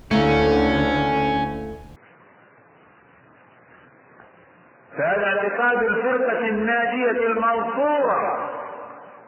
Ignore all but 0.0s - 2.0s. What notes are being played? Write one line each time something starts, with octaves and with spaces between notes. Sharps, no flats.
D2 D3 A3 A#3 C#4 E4